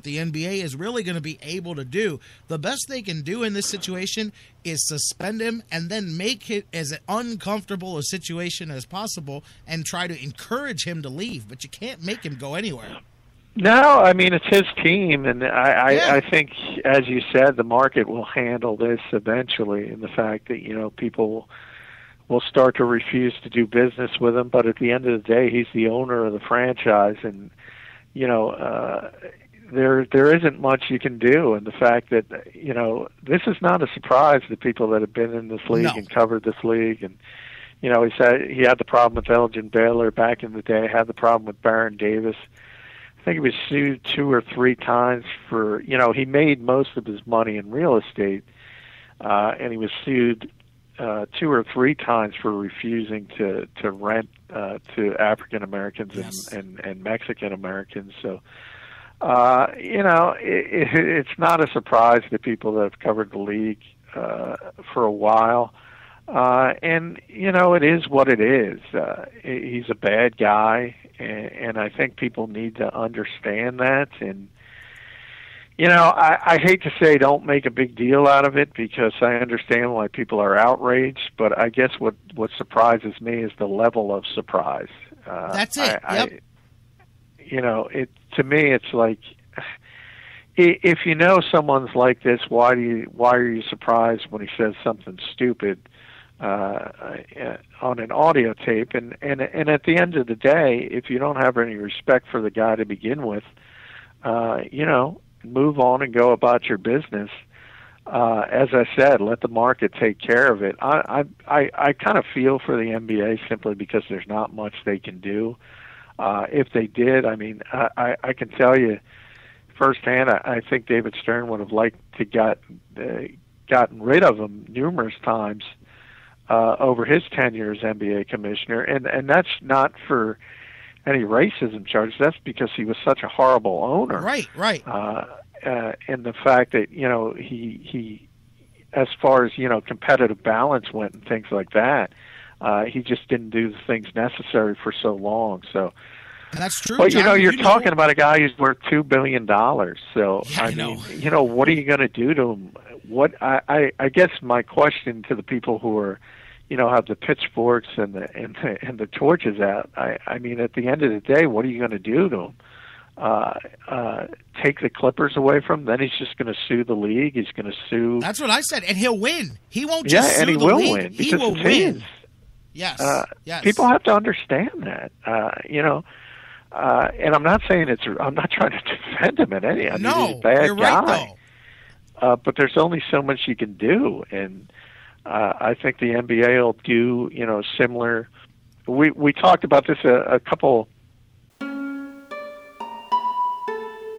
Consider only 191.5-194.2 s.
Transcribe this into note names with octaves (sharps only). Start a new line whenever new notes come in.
C#4
D5
A#5
B5
A4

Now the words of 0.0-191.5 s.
the NBA is really going to be able to do. The best they can do in this situation is suspend him and then make it as uncomfortable a situation as possible and try to encourage him to leave. But you can't make him go anywhere. No, I mean it's his team, and I, Yeah. I, I think, as you said, the market will handle this eventually, and the fact that you know people will start to refuse to do business with him. But at the end of the day, he's the owner of the franchise, and you know uh, there there isn't much you can do. And the fact that you know this is not a surprise to people that have been in this league No. and covered this league, and you know he said he had the problem with Elgin Baylor back in the day, had the problem with Baron Davis. I think he was sued two or three times for you know he made most of his money in real estate, uh, and he was sued uh, two or three times for refusing to to rent uh, to African Americans Yes. and, and and Mexican Americans. So. Uh, you know, it, it, it's not a surprise to people that have covered the league uh, for a while. Uh, and you know, it is what it is. Uh, he's a bad guy, and, and I think people need to understand that. And you know, I, I hate to say don't make a big deal out of it because I understand why people are outraged. But I guess what what surprises me is the level of surprise. Uh, That's it. I, Yep. I, you know, it to me, it's like if you know someone's like this, why do you why are you surprised when he says something stupid uh, uh, on an audio tape? And and and at the end of the day, if you don't have any respect for the guy to begin with, uh, you know, move on and go about your business. Uh, as I said, let the market take care of it. I I I, I kind of feel for the NBA simply because there's not much they can do. Uh, if they did, I mean, I, I, I can tell you firsthand. I, I think David Stern would have liked to got uh, gotten rid of him numerous times uh, over his tenure as NBA commissioner, and and that's not for any racism charge. That's because he was such a horrible owner Right, right. uh, uh, and the fact that you know he he, as far as you know competitive balance went and things like that, uh, he just didn't do the things necessary for so long. So, And that's true. but you know, you're talking about a guy who's worth two billion dollars. So Yeah, I I know. mean, you know, what are you going to do to him? What I, I I guess my question to the people who are, you know, have the pitchforks and the and the, and the torches out. I I mean, at the end of the day, what are you going to do to him? Uh, uh, take the Clippers away from him? Then he's just going to sue the league. He's going to sue. That's what I said, and he'll win. He won't yeah, just sue and he the will league. win He will win. his. Yes. Uh, yes. People have to understand that. Uh, you know, uh, and I'm not saying it's. I'm not trying to defend him in any. I mean, no, he's a bad you're guy. right though. Uh, but there's only so much you can do, and uh, I think the NBA will do. You know, similar. We we talked about this a, a couple.